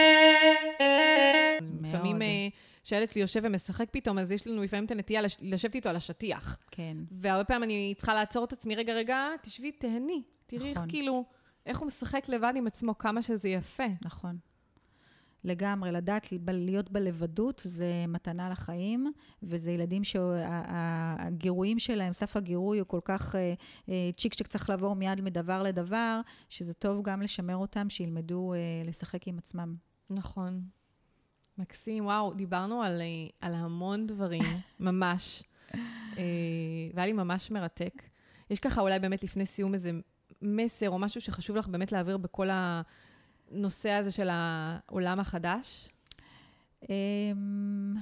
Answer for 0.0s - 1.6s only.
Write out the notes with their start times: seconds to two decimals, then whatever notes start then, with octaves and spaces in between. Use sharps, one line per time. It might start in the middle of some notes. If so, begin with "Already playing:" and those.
Already playing: D#4
0.80 C#4
0.98 D#4
1.17 C#4
1.33 D#4